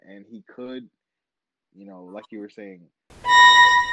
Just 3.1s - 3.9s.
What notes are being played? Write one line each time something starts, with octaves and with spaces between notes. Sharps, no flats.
B5 A#6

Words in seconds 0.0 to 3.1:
and he could, you know, like you were saying,